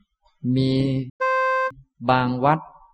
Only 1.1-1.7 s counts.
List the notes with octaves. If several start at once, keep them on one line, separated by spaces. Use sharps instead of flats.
C5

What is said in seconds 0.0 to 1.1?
มี